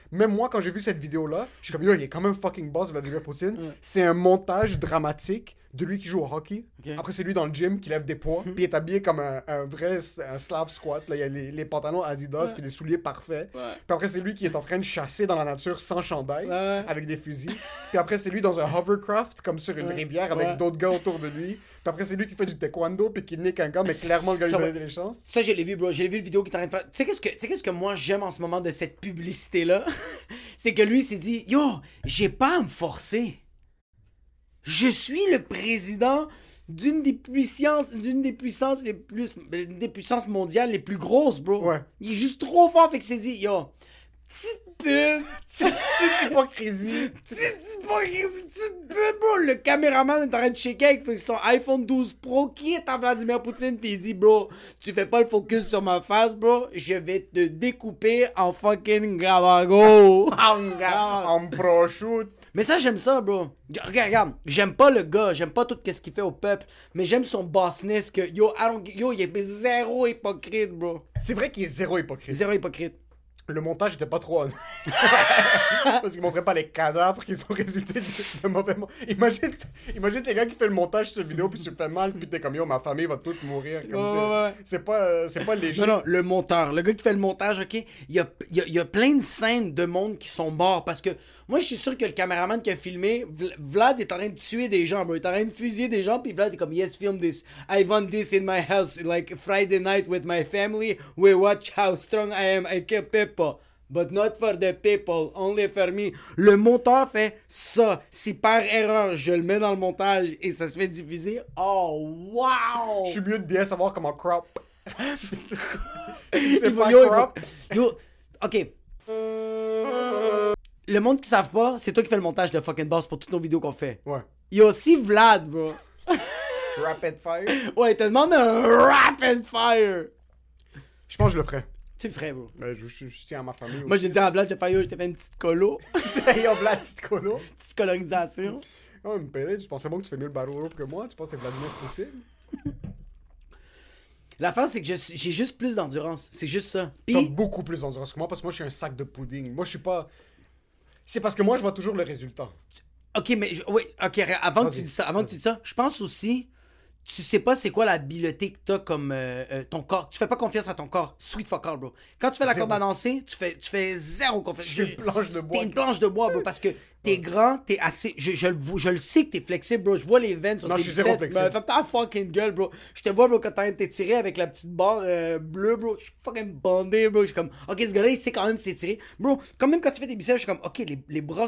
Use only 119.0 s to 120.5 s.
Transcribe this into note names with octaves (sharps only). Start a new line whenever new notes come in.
A3
C#4
B3
G#3
A3
G#3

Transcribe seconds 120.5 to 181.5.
Le monde qui savent pas, c'est toi qui fais le montage de fucking boss pour toutes nos vidéos qu'on fait. Ouais. Yo, aussi Vlad, bro. Rapid fire? Ouais, il te demande un rapid fire. Je pense que je le ferais. Tu le ferais, bro. Ben, je, je- je tiens à ma famille. Moi, j'ai dit à Vlad, je te fais, yo, je te fais une petite colo. Yo, la petite colo. petite colorisation. Oh, me pédé, tu pensais bon que tu fais mieux le battle rope que moi? Tu penses que t'es Vladimir Poutine? La fin, c'est que j'ai juste plus d'endurance. C'est juste ça. T'as Puis, beaucoup plus d'endurance que moi parce que moi, je suis un sac de pudding. Moi, je suis pas. C'est parce que moi, je vois toujours le résultat. ok, mais, je- oui, ok, avant que tu Vas-y, ça, avant que tu dis ça, je pense aussi tu sais pas c'est quoi l'habileté que t'as comme euh, euh, ton corps. Tu fais pas confiance à ton corps. Sweet fuck all, bro. Quand tu fais la Zéro. corde à danser, tu fais, tu fais zéro confiance. Je suis une planche de bois. T'es une planche de bois, bro, parce que t'es grand, t'es assez. Je, je, le vois- je le sais que t'es flexible, bro. Je vois les veines sur Non, tes je suis zéro flexible. Fais ta fucking gueule, bro. Je te vois, bro, quand t'es t'étirer avec la petite barre euh, bleue, bro. Je suis fucking bandé, bro. Je suis comme, ok, ce gars-là, il sait quand même s'étirer. Bro, quand même quand tu fais tes biceps, je suis comme, ok, les, les bras